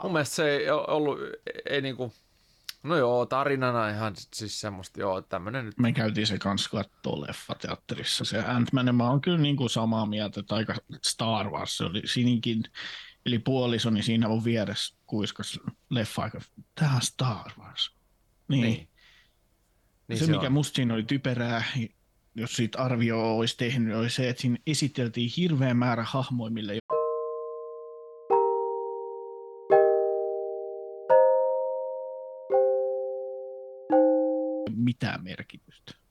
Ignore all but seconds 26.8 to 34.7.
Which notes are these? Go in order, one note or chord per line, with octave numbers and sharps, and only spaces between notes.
A#4 D#5 C6
G4 A#4 G5 A#5
G4 A#4 D#5 G5
C5 D#5 A#5
G4 C5 G5
D#4 C5 G5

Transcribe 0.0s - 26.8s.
Mun mielestä se ei ollut, ei niinku, no joo, tarinana ihan siis semmoista, joo, tämmönen nyt. Me käytiin se kans kattoo leffateatterissa. Se Ant-Man, mä oon kyllä niin kuin samaa mieltä, että aika Star Wars se oli sininkin, eli puolisoni siinä on vieressä kuiskas leffa aika, tää on Star Wars. Niin. Niin. niin se, se, mikä on. musta siinä oli typerää, jos siitä arvio olisi tehnyt, oli se, että siinä esiteltiin hirveä määrä hahmoja, millä ei